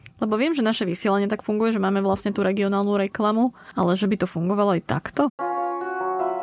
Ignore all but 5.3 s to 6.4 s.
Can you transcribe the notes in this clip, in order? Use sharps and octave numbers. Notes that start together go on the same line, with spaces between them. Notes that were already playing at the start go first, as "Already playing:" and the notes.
C#4 F4
C#5
F#4
F#3
F4 E5 B5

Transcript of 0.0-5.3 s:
Lebo viem, že naše vysielanie tak funguje, že máme vlastne tú regionálnu reklamu, ale že by to fungovalo aj takto?